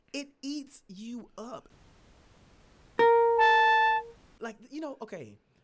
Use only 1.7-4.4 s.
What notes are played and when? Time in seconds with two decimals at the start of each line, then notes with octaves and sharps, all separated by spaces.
2.99 A#4
3.37 A5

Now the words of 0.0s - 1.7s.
It eats you up.